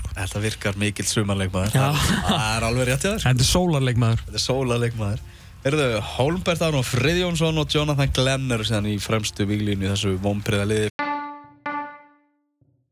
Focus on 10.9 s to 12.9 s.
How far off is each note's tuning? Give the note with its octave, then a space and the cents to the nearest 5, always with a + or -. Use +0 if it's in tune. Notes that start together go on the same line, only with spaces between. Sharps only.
D4 -20
D4 -15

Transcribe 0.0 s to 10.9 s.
sko. Þetta virkar mikill sumarleikmaður. Já. Það er alveg rétt hjá þér. en þetta er sólarleikmaður Þetta er sólaleikmaður. Erðu, Holmbert Aron Friðjónsson og Jonathan Glenn eru síðan í fremstu víglínu í þessu vompriða liði